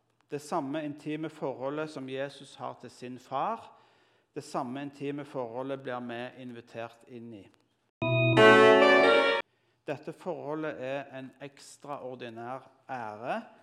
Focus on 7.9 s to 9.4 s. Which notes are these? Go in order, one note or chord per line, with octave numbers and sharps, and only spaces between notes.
B2 E4 D#6
A3 C#4 F#4
E2 D5
C#4 A#4